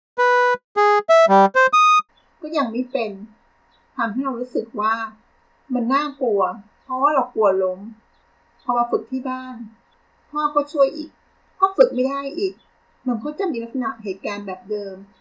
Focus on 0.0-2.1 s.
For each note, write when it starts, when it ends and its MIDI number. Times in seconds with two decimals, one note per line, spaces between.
0.18 0.54 71
0.77 0.99 68
1.09 1.25 76
1.29 1.46 55
1.55 1.67 72
1.73 1.99 87